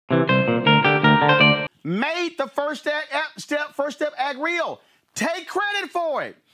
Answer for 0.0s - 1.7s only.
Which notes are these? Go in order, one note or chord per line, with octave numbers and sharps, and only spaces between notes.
C3 E3
C2 C5
A#2
D2 A#4
D3 G4
D2 A#4
D3
C5
D2 D5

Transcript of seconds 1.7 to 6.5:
made the first step first step act real. Take credit for it.